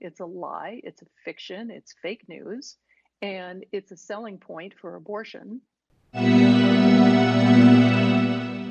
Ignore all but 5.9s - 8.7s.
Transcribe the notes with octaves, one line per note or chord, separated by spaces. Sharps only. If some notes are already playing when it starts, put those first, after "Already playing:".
A#2 G3 B3 E5 F#5 E6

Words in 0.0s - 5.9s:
It's a lie. It's a fiction. It's fake news. And it's a selling point for abortion